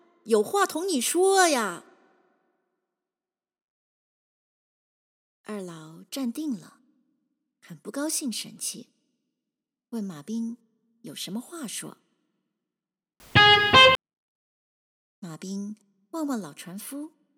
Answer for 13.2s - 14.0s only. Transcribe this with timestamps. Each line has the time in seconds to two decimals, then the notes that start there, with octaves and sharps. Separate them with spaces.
13.36 G#4
13.74 C5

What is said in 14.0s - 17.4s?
马兵望望老船夫，